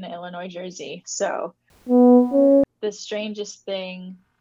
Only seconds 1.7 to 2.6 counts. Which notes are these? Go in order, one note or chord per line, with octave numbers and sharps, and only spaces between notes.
B3
C#4